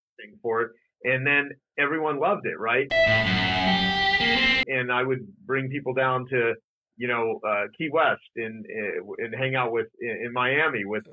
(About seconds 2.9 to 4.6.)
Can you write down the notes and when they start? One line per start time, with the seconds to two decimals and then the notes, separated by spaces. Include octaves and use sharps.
2.92 E5
3.07 A2
3.26 F#2
3.67 G4
4.20 A#3
4.36 C4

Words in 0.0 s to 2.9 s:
anything for it, and then everyone loved it, right?